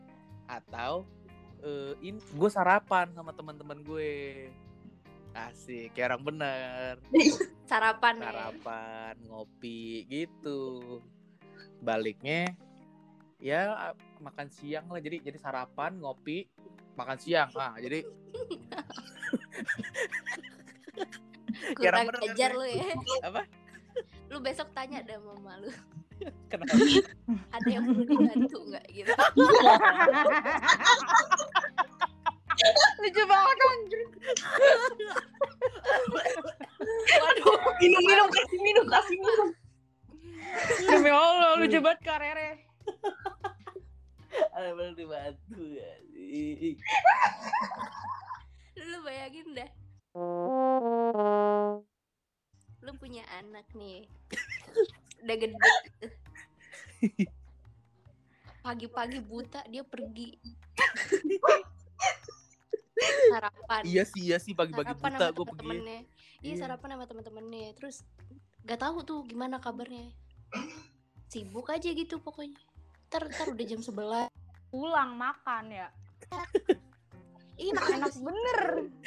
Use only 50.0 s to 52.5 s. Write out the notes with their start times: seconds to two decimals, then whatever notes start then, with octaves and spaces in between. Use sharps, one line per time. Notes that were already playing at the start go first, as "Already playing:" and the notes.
50.15 F3
50.48 C4
50.81 A#3
51.14 G#3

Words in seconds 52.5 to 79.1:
Lu punya anak nih. Udah gede. Pagi-pagi buta dia pergi. Sarapan. iya sih iya sih pagi-pagi buta gue pergi. Iya Iya. sarapan sama temen-temennya. Terus gak tahu tuh gimana kabarnya. Sibuk aja gitu pokoknya. Ntar, ntar udah jam 11 Pulang makan ya. Ih makan Enak bener.